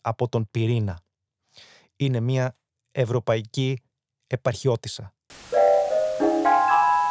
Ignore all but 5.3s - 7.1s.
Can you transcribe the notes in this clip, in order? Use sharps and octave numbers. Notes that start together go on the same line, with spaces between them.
B4 C#5 D5 E5 F5 G5
F#5
C5 D#5
D4 E4 G#4 C#5 D#5 F#5
F5 G5 G#5 C6 F6 G#6
G#5 B5 D6 E6 G#6 E7